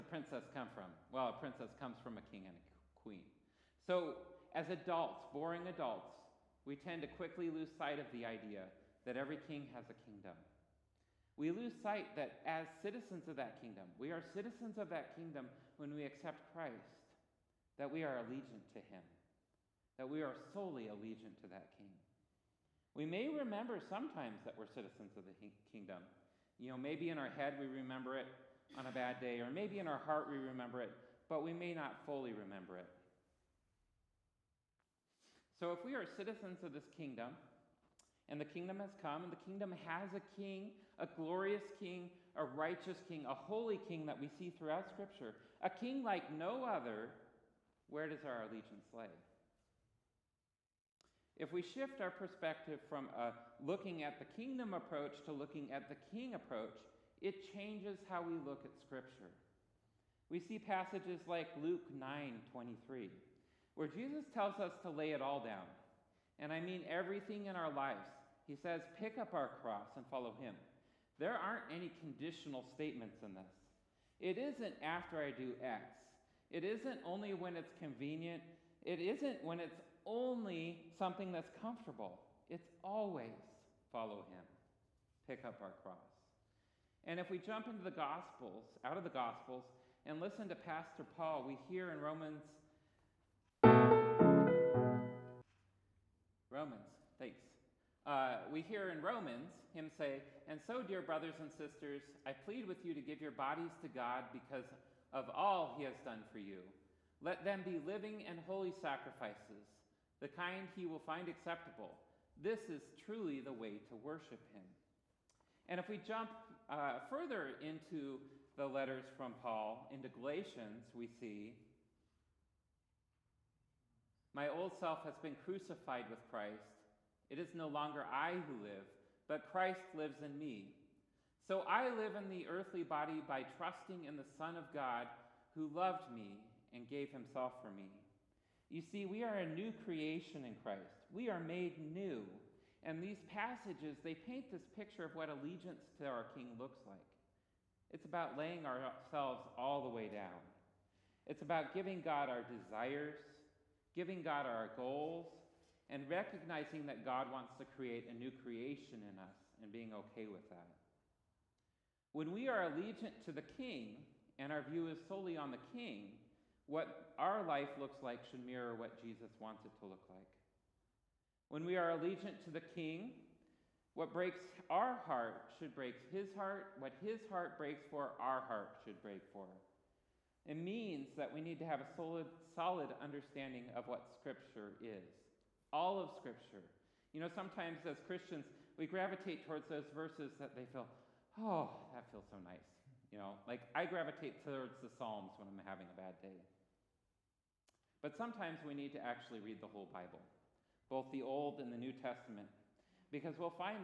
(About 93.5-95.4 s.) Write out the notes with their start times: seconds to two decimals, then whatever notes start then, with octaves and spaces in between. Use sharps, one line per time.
93.63 B2 A3 A4
93.91 A4
94.19 C#3 F3 G#3 A4
94.47 B4
94.74 B2 G#3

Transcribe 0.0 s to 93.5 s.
princess come from? Well, a princess comes from a king and a queen. So, as adults, boring adults, we tend to quickly lose sight of the idea that every king has a kingdom. We lose sight that as citizens of that kingdom, we are citizens of that kingdom when we accept Christ, that we are allegiant to him, that we are solely allegiant to that king. We may remember sometimes that we're citizens of the kingdom. You know, maybe in our head we remember it on a bad day, or maybe in our heart we remember it, but we may not fully remember it. So if we are citizens of this kingdom, and the kingdom has come, and the kingdom has a king, a glorious king, a righteous king, a holy king that we see throughout Scripture, a king like no other, where does our allegiance lay? If we shift our perspective from a looking at the kingdom approach to looking at the king approach, it changes how we look at Scripture. We see passages like Luke 9 23, where Jesus tells us to lay it all down. And I mean everything in our lives he says, pick up our cross and follow him. There aren't any conditional statements in this. It isn't after I do X. It isn't only when it's convenient. It isn't when it's only something that's comfortable. It's always follow him. Pick up our cross. And if we jump into the Gospels, out of the Gospels, and listen to Pastor Paul, we hear in Romans,